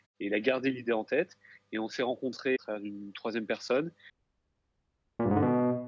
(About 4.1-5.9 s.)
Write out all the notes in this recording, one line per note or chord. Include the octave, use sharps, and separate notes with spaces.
A#2
G2
G#2
D3
B2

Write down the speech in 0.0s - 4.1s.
et il a gardé l'idée en tête. Et on s'est rencontrés à travers une troisième personne.